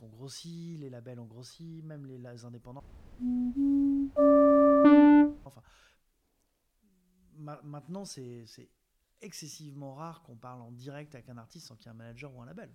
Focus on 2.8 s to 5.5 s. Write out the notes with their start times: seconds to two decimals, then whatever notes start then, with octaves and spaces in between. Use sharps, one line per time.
3.20 B3
3.55 C#4
4.18 C#4 D5
4.84 D4